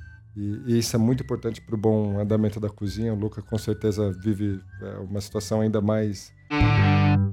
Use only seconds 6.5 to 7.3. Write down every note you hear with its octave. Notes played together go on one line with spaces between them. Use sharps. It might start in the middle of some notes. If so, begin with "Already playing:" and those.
Already playing: D3
A2
G2